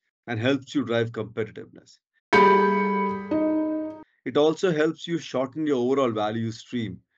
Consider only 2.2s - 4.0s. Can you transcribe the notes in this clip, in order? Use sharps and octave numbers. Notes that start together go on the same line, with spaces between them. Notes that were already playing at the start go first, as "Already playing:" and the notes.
G3 G#4 A4 B5 G6 C#7
D#4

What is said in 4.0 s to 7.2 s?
It also helps you shorten your overall value stream.